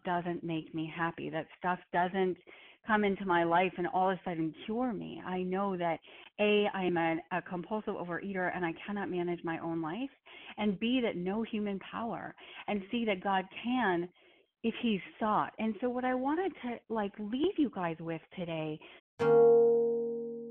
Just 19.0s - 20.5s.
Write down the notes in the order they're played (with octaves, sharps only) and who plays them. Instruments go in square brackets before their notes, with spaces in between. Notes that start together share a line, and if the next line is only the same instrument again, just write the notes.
[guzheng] D#3 A#3 C#4